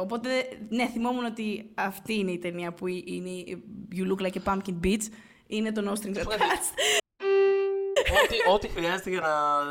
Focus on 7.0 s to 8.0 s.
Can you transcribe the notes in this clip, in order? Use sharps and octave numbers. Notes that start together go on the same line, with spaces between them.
G4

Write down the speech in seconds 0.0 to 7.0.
Οπότε, ναι, θυμόμουν ότι αυτή είναι η ταινία που είναι η You Look Like a Pumpkin Bitch. Είναι το No Strings Attached.